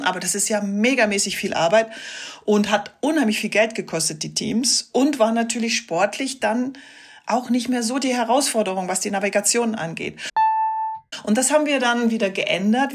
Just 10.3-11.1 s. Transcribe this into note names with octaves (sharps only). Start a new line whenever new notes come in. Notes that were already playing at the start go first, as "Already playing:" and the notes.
A5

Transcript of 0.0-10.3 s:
Aber das ist ja megamäßig viel Arbeit und hat unheimlich viel Geld gekostet, die Teams. Und war natürlich sportlich dann auch nicht mehr so die Herausforderung, was die Navigation angeht.